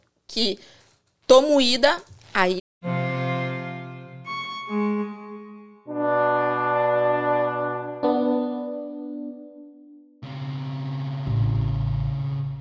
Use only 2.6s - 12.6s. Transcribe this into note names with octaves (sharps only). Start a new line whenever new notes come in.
C3 F3 F4
C#6
G#3
B2 D4
B3 D4
C#3 C4
A1